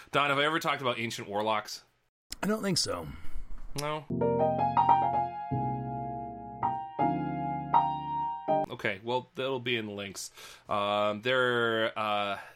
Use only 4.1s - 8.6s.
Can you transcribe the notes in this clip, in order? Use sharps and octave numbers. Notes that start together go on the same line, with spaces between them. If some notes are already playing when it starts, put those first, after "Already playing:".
Already playing: F2 C3 F3 A#3
A#4 D5
D#5 G5
F5 G#5
G5 A#5
G5 A#5
F5 G#5
F5 G#5
C2 A#2 G#3 C4 D#4
G5 A#5
D2 D3 F3 C4 D#4 F5 G#5
G5 A#5
D3 G3 D#5 G5